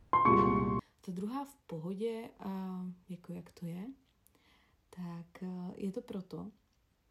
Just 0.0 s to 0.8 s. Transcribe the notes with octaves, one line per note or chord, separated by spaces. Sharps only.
C6
C2 A#2 G#3 C#6